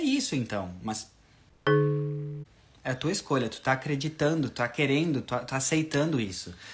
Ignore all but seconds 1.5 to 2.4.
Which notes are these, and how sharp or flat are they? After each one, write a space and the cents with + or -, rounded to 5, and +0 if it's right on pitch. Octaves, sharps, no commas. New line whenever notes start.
D3 +0 D#4 -15 G#4 +35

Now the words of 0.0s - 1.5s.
isso então. Mas